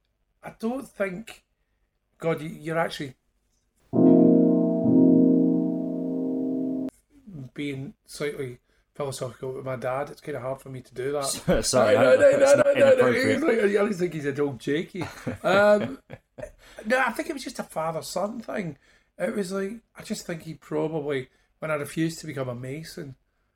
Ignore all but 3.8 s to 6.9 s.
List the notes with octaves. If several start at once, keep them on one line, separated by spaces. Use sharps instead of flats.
C3 F3 A#3 D#4
C3 F3 A#3 D#4